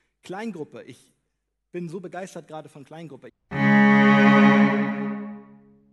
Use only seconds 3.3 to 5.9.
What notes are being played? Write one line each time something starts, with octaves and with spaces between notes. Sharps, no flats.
C#3 G#3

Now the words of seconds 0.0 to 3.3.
Kleingruppe, ich bin so begeistert gerade von Kleingruppe.